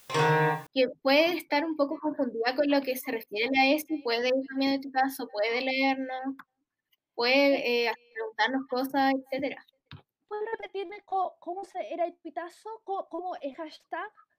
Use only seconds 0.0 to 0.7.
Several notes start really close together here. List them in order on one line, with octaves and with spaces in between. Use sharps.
C4 D#3 D3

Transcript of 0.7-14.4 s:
puede estar un poco confundida con lo que se refiere a la ESI, puede ir de tu caso, puede leernos, puede eh, preguntarnos cosas, etcétera. ¿Puedes repetirme cómo, se era el pitazo? ¿Cómo, es hashtag?